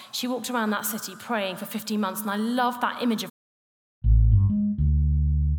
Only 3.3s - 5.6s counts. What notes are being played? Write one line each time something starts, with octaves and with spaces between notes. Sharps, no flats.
A1
G2
G#3
D2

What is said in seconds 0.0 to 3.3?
She walked around that city praying for 15 months, and I love that image of